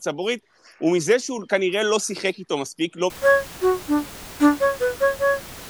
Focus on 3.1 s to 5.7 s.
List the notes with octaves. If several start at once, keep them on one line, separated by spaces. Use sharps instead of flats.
C#5
F#4
D4
D4
C#5
B4
C#5
C#5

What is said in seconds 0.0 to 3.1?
את סבורית, הוא מזה שהוא כנראה לא שיחק איתו מספיק, לא